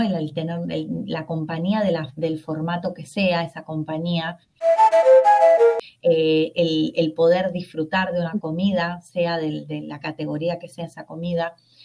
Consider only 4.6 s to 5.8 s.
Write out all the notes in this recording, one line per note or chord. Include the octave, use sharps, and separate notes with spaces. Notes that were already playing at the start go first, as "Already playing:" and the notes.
E5
A5
E5
C5
G#5
E5
A#4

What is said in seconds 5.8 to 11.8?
eh, el, poder disfrutar de una comida, sea de, la categoría que sea esa comida,